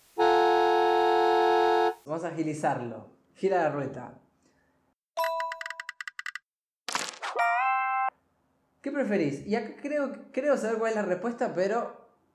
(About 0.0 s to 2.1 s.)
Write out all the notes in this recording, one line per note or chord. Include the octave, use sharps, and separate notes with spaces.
F4 A4 F#5 G#5 A#5